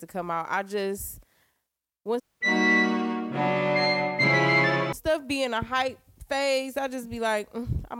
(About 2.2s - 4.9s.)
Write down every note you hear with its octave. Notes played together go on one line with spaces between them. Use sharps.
G3 A#3 D#4 F#4 B6
C#3 F#3 B3 D4
C7
C#3 F3 G#3 C#4 E4 C7
B6
C7
A6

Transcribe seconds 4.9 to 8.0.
stuff be in a hype phase, I just be like, mm, I'm